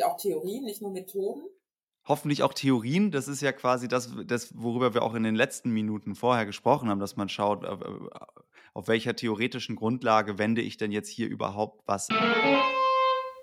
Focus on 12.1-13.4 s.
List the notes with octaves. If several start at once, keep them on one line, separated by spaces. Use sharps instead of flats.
A3
A#3
A4
C#4
C5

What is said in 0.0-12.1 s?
auch Theorien, nicht nur Methoden hoffentlich auch Theorien. Das ist ja quasi das, das, worüber wir auch in den letzten Minuten vorher gesprochen haben, dass man schaut, auf welcher theoretischen Grundlage wende ich denn jetzt hier überhaupt was